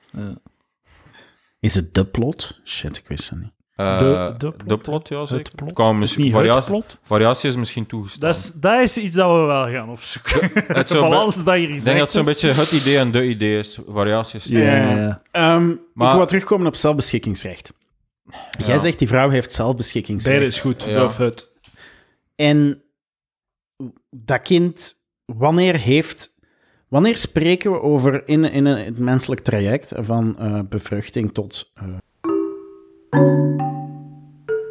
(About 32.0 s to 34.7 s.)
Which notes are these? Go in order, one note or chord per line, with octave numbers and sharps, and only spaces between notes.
E4 G4
D3 B3 C#4 D4 F#4 C#5
G5
A4